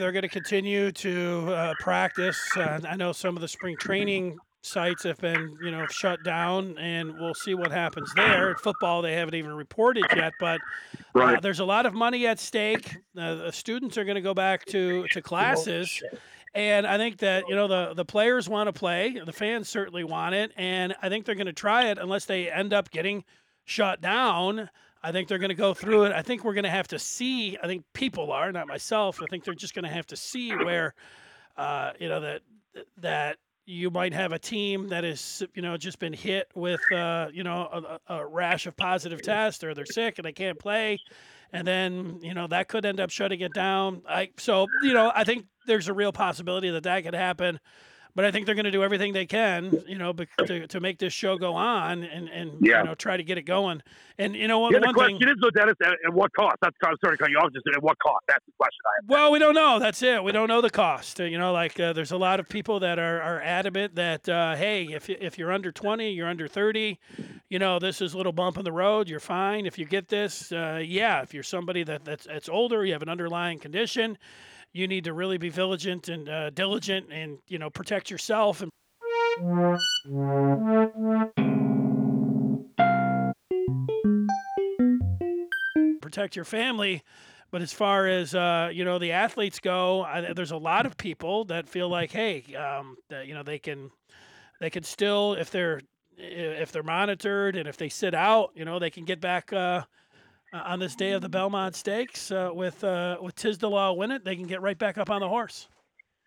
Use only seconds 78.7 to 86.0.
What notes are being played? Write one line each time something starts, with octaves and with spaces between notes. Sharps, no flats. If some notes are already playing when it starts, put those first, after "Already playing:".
A#4
F3
F#6
C#3
A3
A3
D2 C3 G#3
C2 F5
F#4
C3
A4
G#3
G5
G4
B3
F#2
F4
G6
D#4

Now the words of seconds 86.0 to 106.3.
protect your family but as far as uh, you know the athletes go I, there's a lot of people that feel like hey um, that you know they can they can still if they're if they're monitored and if they sit out you know they can get back uh, on this day of the Belmont Stakes uh, with uh, with Tiz the Law win it they can get right back up on the horse